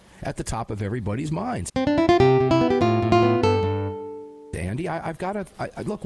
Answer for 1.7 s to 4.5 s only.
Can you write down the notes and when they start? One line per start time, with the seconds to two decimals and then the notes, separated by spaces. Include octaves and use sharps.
1.76 C4
1.87 D4
1.98 E4
2.09 F4
2.20 C3 G4
2.40 C3
2.51 E4
2.61 B3
2.70 G4
2.81 A2 F4
3.02 A2
3.12 F4
3.22 B3
3.43 G2 A4
3.63 G2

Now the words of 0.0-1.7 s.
at the top of everybody's minds.